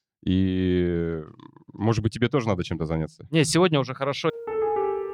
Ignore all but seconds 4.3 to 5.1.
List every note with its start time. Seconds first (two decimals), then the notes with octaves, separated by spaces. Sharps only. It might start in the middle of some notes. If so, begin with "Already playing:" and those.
Already playing: A#4
4.47 A4
4.62 G#4
4.76 G4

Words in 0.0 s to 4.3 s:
И, может быть, тебе тоже надо чем-то заняться. Не, сегодня уже хорошо,